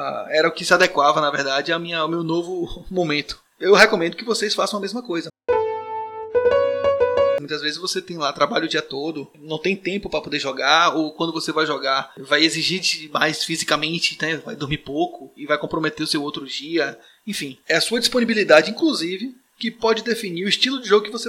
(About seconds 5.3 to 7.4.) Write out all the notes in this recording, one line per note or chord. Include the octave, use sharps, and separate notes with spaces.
B4
A4
B4
B4
C#5
C#5
B4
C#5